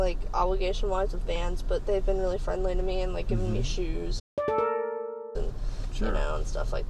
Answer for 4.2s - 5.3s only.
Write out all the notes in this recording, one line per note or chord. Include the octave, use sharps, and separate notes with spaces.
D5
A4
A#4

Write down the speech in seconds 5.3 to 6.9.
and Sure. you know and stuff like